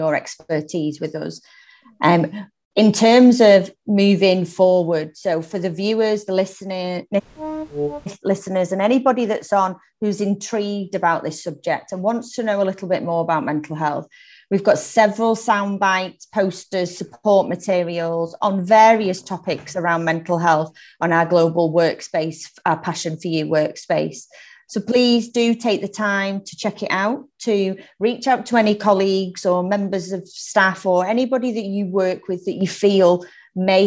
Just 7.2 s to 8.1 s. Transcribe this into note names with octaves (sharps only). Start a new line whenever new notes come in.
D#4
D3
D4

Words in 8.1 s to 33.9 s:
listeners, and anybody that's on who's intrigued about this subject and wants to know a little bit more about mental health, We've got several sound bites, posters, support materials on various topics around mental health on our global workspace, our Passion for You workspace. So please do take the time to check it out, to reach out to any colleagues or members of staff or anybody that you work with that you feel may